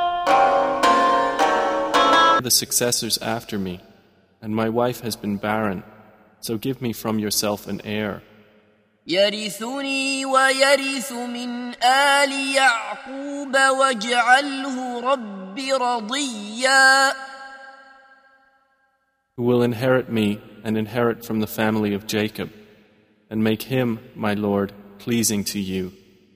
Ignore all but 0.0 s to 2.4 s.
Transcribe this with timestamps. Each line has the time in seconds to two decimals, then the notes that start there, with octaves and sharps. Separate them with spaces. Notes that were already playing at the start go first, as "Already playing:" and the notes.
Already playing: F4
0.27 C3 D#3 F#3
0.83 C#3 F3 A#3 F4
1.39 D#3 F#3 A3
1.94 C#3 F3 A3 E4
2.13 E4